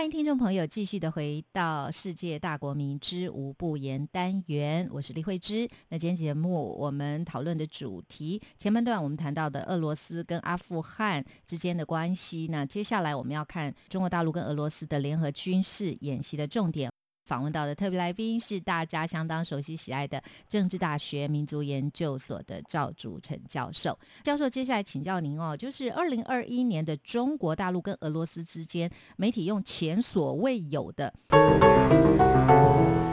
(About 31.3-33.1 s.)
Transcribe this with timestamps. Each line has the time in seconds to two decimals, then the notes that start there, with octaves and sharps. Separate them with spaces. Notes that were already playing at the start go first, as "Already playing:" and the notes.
31.32 D#3 A4 C#5
31.48 C2
31.61 C2 A4 C#5
31.76 C3
31.90 D#3 E4
32.05 C2
32.19 C2 F#4
32.34 C3
32.48 C#3 F#4 A4
32.63 E1
32.78 E3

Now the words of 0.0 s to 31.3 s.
欢迎听众朋友继续的回到《世界大国民之无不言》单元，我是李慧芝。那今天节目我们讨论的主题，前半段我们谈到的俄罗斯跟阿富汗之间的关系，那接下来我们要看中国大陆跟俄罗斯的联合军事演习的重点。访问到的特别来宾是大家相当熟悉喜爱的政治大学民族研究所的赵竹成教授。教授，接下来请教您哦，就是二零二一年的中国大陆跟俄罗斯之间，媒体用前所未有的。